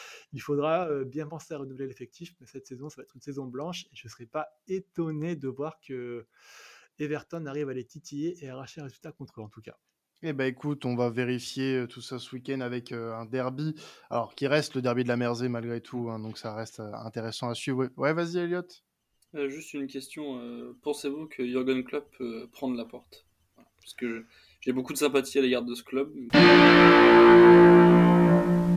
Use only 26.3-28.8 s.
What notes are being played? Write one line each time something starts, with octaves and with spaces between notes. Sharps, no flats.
F3 D4